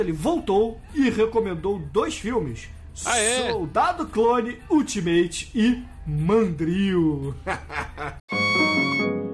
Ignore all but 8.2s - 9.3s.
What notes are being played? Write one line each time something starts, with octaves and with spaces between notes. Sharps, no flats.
G#2 C#6
F#3 D#4
C#3
G#3 B3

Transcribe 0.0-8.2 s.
ele voltou e recomendou dois filmes: Ah, é? Soldado Clone Ultimate e Mandril.